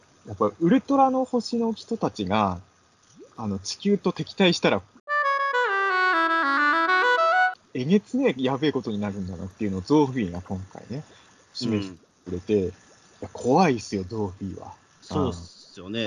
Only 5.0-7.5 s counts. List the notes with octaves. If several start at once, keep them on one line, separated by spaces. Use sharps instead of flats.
D5
C#5
C#5
B4
G4
F#4
E4
E4
C#4
D4
E4
F#4
B4
E5
F#5